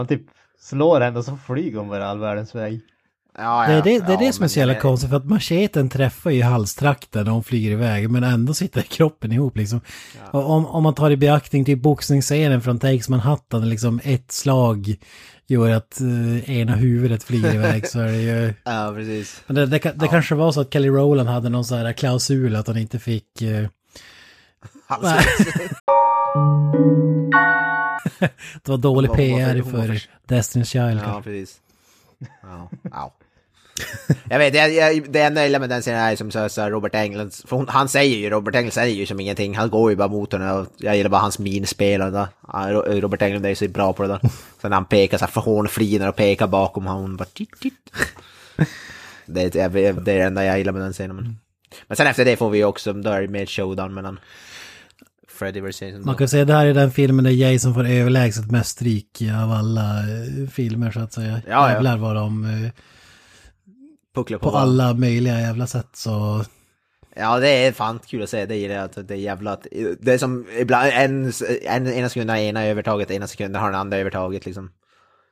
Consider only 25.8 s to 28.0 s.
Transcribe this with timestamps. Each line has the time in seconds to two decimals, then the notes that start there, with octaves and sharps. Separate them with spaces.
25.88 C#5 G#5 A#5 D6
26.35 D3
26.73 D#3 C#4 D4 B4
27.32 F5 F#5 A5 C#6 F#6 A#6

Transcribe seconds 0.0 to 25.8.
Han typ slår henne och så flyger hon bara all världens väg. Ja, Det är ja, det, det, är ja, det som är så jävla jag- konstigt för att macheten träffar ju halstrakten när hon flyger iväg men ändå sitter kroppen ihop liksom. Och om, om man tar i beaktning till boxningsscenen från Takes Manhattan, liksom ett slag gör att eh, ena huvudet flyger iväg så är det ju... Ja, precis. Men det, det, det kanske var så att Kelly Rowland hade någon sån här klausul att hon inte fick... Alltså,